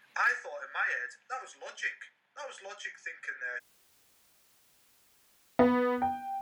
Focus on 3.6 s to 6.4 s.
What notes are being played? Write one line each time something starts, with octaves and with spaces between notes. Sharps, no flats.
B3
G5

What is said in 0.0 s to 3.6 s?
I thought in my head, that was logic. That was logic thinking there.